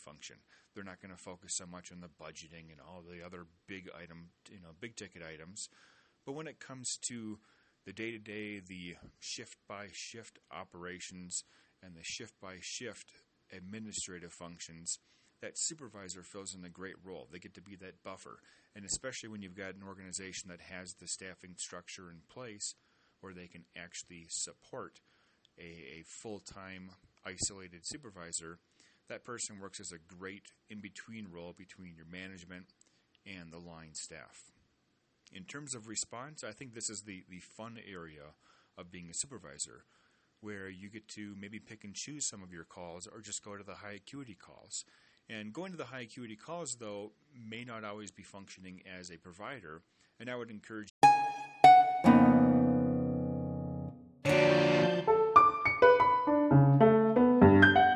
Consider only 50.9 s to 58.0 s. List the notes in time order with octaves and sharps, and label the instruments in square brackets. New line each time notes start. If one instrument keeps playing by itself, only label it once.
[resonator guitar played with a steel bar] G#5
F#5
[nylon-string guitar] F2 C#3 A#3 B3 D#4
[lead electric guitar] D3 A#3 [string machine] F3 A5 G6 [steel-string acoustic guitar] F#4 C#5 [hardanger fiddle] D5
[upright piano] A4
D6
C#7
B4
B5
D4
C#3
A3
B3
G2
G6
F#5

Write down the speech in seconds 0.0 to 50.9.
function. They're not going to focus so much on the budgeting and all the other big item, you know, big ticket items, but when it comes to the day to day, the shift by shift operations, and the shift by shift administrative functions, that supervisor fills in a great role. They get to be that buffer. And especially when you've got an organization that has the staffing structure in place where they can actually support a, a full time isolated supervisor, that person works as a great in between role between your management and the line staff. In terms of response, I think this is the, the fun area of being a supervisor where you get to maybe pick and choose some of your calls or just go to the high acuity calls. And going to the high acuity calls, though, may not always be functioning as a provider. And I would encourage